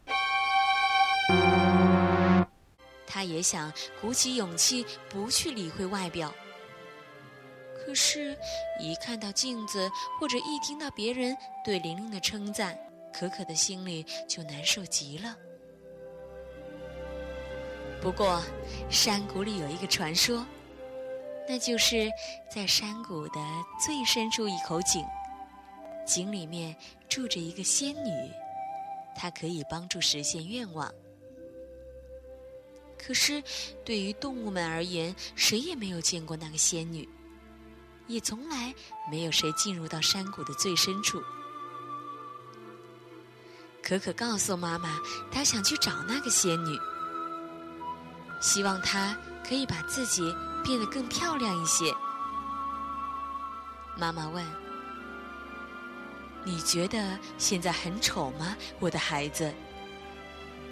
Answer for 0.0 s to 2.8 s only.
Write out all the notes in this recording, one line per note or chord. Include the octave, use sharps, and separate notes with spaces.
G5 C#6
F#2 F3 F#3